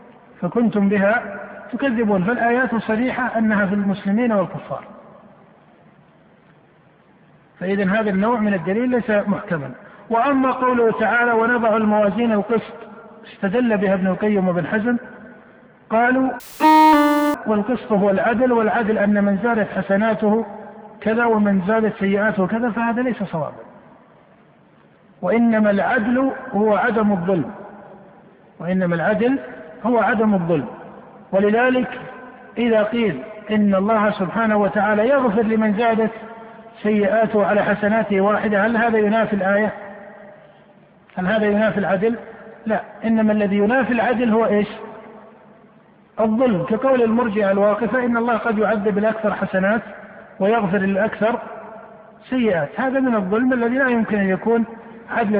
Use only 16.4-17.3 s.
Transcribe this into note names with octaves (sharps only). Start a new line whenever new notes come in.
D#4
D4